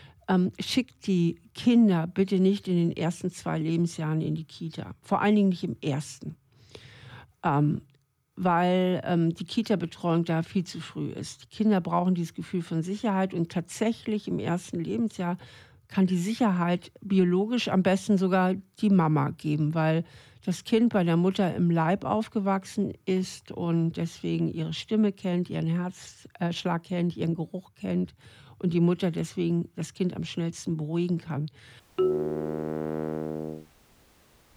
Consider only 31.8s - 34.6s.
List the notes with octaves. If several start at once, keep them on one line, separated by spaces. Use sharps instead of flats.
D#2 F#4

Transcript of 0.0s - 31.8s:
ähm, schickt die Kinder bitte nicht in den ersten zwei Lebensjahren in die Kita. Vor allen Dingen nicht im ersten. Ähm, weil ähm, die Kita-Betreuung da viel zu früh ist. Die Kinder brauchen dieses Gefühl von Sicherheit und tatsächlich im ersten Lebensjahr kann die Sicherheit biologisch am besten sogar die Mama geben, weil das Kind bei der Mutter im Leib aufgewachsen ist und deswegen ihre Stimme kennt, ihren Herzschlag kennt, ihren Geruch kennt und die Mutter deswegen das Kind am schnellsten beruhigen kann.